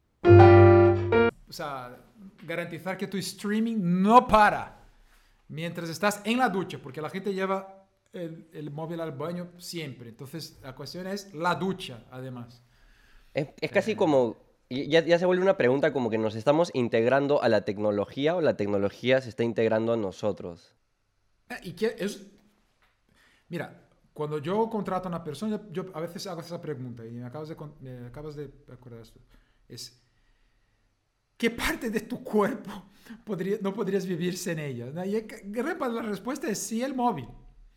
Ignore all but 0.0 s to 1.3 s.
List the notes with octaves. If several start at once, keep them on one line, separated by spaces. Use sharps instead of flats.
G2 F4
G3 G4
A#3 A#4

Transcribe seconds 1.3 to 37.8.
o sea, garantizar que tu streaming no para mientras estás en la ducha, porque la gente lleva el, el móvil al baño siempre. Entonces, la cuestión es la ducha, además. Es, es casi como, y ya, ya se vuelve una pregunta como que nos estamos integrando a la tecnología o la tecnología se está integrando a nosotros. Eh, Y que es... Mira, cuando yo contrato a una persona, yo a veces hago esa pregunta y me acabas de, me acabas de acordar esto. Es, ¿qué parte de tu cuerpo podría, no podrías vivir sin ella? Y la respuesta es sí el móvil.